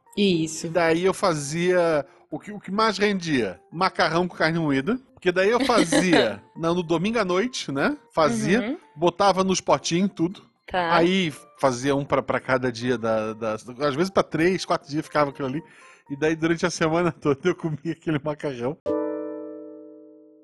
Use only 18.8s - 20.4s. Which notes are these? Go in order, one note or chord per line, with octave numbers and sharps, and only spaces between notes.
D#4 A4 B4 D5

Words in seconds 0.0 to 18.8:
E Isso. daí eu fazia o que, o que mais rendia? Macarrão com carne moída. Porque daí eu fazia no, no domingo à noite, né? Fazia, Uhum. botava nos potinhos tudo. Tá. Aí fazia um pra, pra cada dia da, da- Às vezes pra três, quatro dias ficava aquilo ali. E daí durante a semana toda eu comia aquele macarrão.